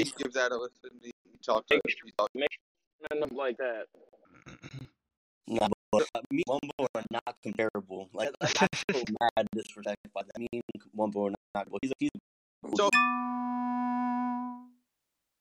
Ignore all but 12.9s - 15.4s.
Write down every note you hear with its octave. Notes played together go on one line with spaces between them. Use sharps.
B3 D6 A6 D#7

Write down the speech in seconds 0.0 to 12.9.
you give that a listen. You you talk to you talk. And I'm like that. Nah, but uh, me and Wumbo are not comparable. Like, like I feel mad disrespect by that. Me and Wumbo are not. Well, he's a, he's a cool So-